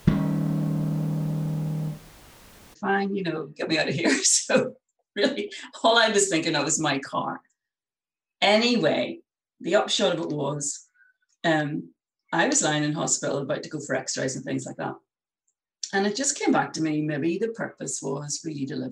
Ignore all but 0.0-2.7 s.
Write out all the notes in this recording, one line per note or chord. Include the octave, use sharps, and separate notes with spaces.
D#3 G3 A3 C#4